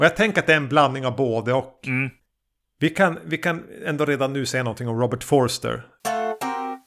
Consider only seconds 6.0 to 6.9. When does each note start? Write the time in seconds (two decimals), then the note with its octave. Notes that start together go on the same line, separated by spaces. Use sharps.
6.05 A3 F4 A4 F#5
6.41 C4 F#4 G4 A#4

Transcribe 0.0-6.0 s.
jag tänker att det är en blandning av både och. Mm. Vi kan, vi kan ändå redan nu säga någonting om Robert Forster.